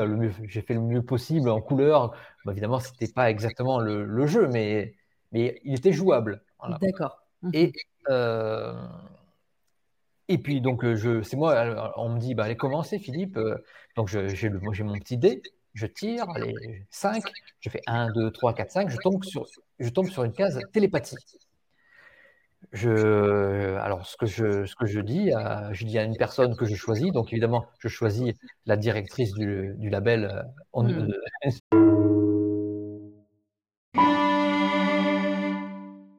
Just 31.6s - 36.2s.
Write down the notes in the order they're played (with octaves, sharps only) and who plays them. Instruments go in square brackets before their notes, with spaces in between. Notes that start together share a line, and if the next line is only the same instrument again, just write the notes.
[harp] G#2 [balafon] E4 A4
[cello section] G3 D4 [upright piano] B5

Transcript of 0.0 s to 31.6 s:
Euh, j'ai fait le mieux possible en couleur. Bah, évidemment, ce n'était pas exactement le, jeu, mais, mais il était jouable. D'accord. Mhm. Et, euh, et puis, donc, c'est moi, on me dit, bah, allez, commencez, Philippe. Donc, j'ai mon petit dé je tire, les 5, je fais 1, 2, 3, 4, 5, je tombe sur, je tombe sur une case télépathie. Je, alors, ce que je, ce que je dis, à, je dis à une personne que je choisis, donc évidemment, je choisis la directrice du, du label euh, hmm.